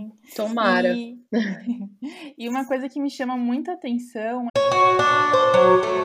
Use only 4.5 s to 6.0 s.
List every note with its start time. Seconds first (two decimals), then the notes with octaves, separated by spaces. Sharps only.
4.56 C#5
4.72 F#4
4.99 D4
5.33 C5
5.54 F#3
5.83 A3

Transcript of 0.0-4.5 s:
né? Tomara. E... e uma coisa que me chama muita atenção